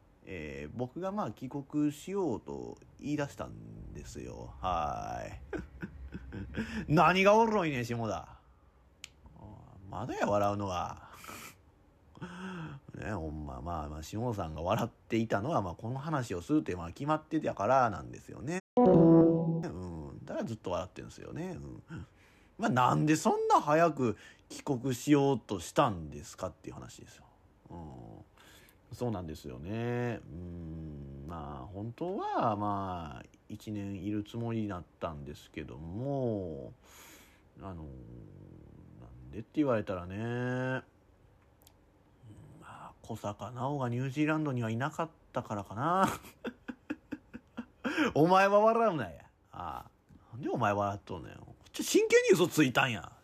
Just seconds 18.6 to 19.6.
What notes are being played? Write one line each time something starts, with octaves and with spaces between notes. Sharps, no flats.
B3
F#3
E3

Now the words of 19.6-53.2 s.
うん。だからずっと笑ってるんですよね。うん。まあ、なんでそんな早く帰国しようとしたんですかっていう話ですよ。うん、そうなんですよね。うん、まあ、本当は、まあ、1年いるつもりだったんですけども、あの、なんでって言われたらね、まあ、小坂直がニュージーランドにはいなかったからかな。お前は笑うなや。ああ。なんでお前笑っとんねん。ちょ、真剣に嘘ついたんや。